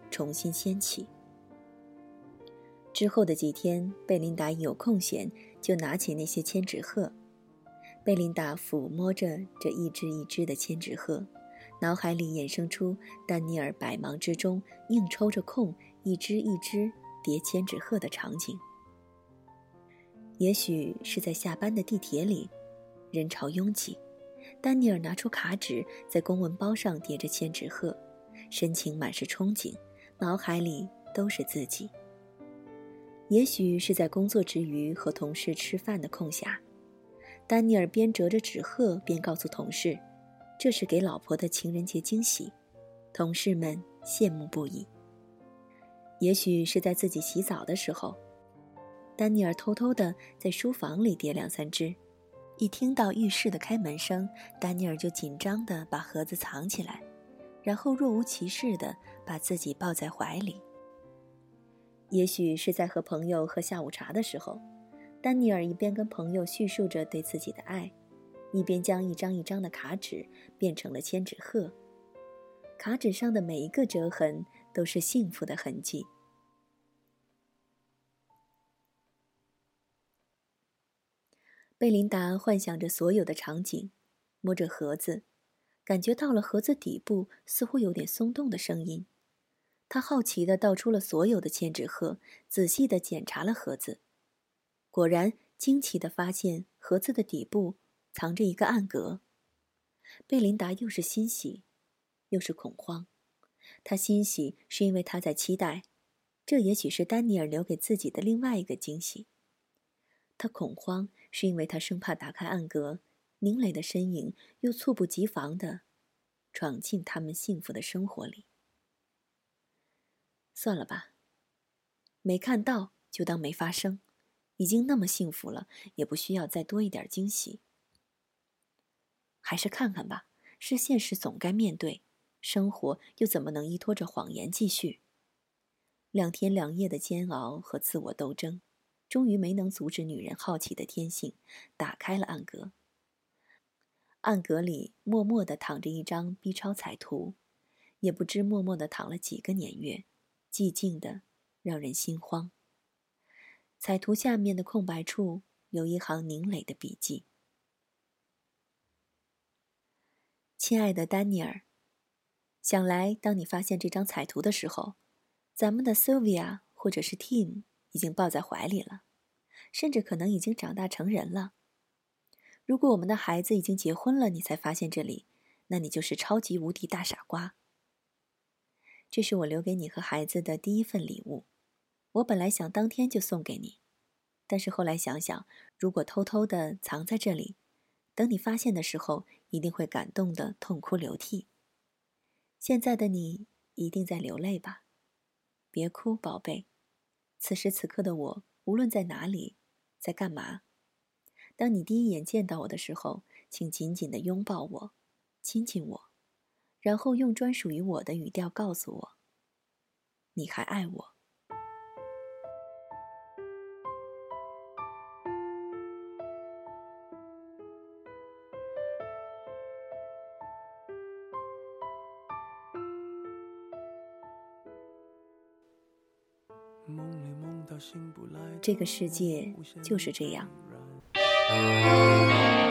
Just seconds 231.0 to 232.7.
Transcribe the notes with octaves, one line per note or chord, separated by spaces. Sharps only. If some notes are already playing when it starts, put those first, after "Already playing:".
G4 D5 D#5
A2 D#7
C4 F4 C#6
A#3 D4 D#5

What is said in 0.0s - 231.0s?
重新掀起？之后的几天，贝琳达有空闲，就拿起那些千纸鹤。贝琳达抚摸着这一只一只的千纸鹤，脑海里衍生出丹尼尔百忙之中硬抽着空，一只一只叠千纸鹤的场景。也许是在下班的地铁里，人潮拥挤。丹尼尔拿出卡纸，在公文包上叠着千纸鹤，神情满是憧憬，脑海里都是自己。也许是在工作之余和同事吃饭的空暇，丹尼尔边折着纸鹤边告诉同事：“这是给老婆的情人节惊喜。”同事们羡慕不已。也许是在自己洗澡的时候，丹尼尔偷偷的在书房里叠两三只。一听到浴室的开门声，丹尼尔就紧张地把盒子藏起来，然后若无其事地把自己抱在怀里。也许是在和朋友喝下午茶的时候，丹尼尔一边跟朋友叙述着对自己的爱，一边将一张一张的卡纸变成了千纸鹤。卡纸上的每一个折痕都是幸福的痕迹。贝琳达幻想着所有的场景，摸着盒子，感觉到了盒子底部似乎有点松动的声音。他好奇地倒出了所有的千纸鹤，仔细地检查了盒子，果然惊奇地发现盒子的底部藏着一个暗格。贝琳达又是欣喜，又是恐慌。他欣喜是因为他在期待，这也许是丹尼尔留给自己的另外一个惊喜。他恐慌是因为他生怕打开暗格，宁磊的身影又猝不及防的闯进他们幸福的生活里。算了吧，没看到就当没发生，已经那么幸福了，也不需要再多一点惊喜。还是看看吧，是现实总该面对，生活又怎么能依托着谎言继续？两天两夜的煎熬和自我斗争，终于没能阻止女人好奇的天性，打开了暗格。暗格里默默地躺着一张 B 超彩图，也不知默默地躺了几个年月。寂静的，让人心慌。彩图下面的空白处有一行凝磊的笔记：“亲爱的丹尼尔，想来当你发现这张彩图的时候，咱们的 Sylvia 或者是 Tim 已经抱在怀里了，甚至可能已经长大成人了。如果我们的孩子已经结婚了，你才发现这里，那你就是超级无敌大傻瓜。”这是我留给你和孩子的第一份礼物，我本来想当天就送给你，但是后来想想，如果偷偷的藏在这里，等你发现的时候，一定会感动的痛哭流涕。现在的你一定在流泪吧？别哭，宝贝。此时此刻的我，无论在哪里，在干嘛，当你第一眼见到我的时候，请紧紧的拥抱我，亲亲我。然后用专属于我的语调告诉我：“你还爱我。”这个世界就是这样，